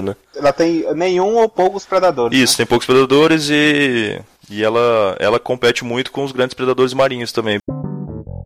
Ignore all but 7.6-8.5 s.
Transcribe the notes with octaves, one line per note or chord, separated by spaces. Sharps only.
D3 C4
D3 F#3 G3 B3
D#2 A2
F1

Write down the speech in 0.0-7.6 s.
né? Ela tem nenhum ou poucos predadores. Isso, né? tem poucos predadores e e ela, ela compete muito com os grandes predadores marinhos também,